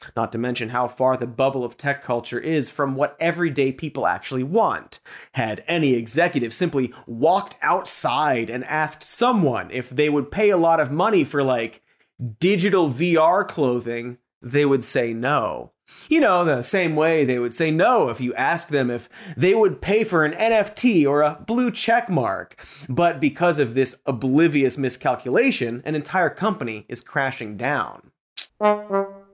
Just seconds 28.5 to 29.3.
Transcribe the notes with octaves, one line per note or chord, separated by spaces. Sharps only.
G#3
G3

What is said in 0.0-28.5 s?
Not to mention how far the bubble of tech culture is from what everyday people actually want. Had any executive simply walked outside and asked someone if they would pay a lot of money for like digital VR clothing, they would say no. You know, the same way they would say no if you asked them if they would pay for an NFT or a blue check mark. But because of this oblivious miscalculation, an entire company is crashing down.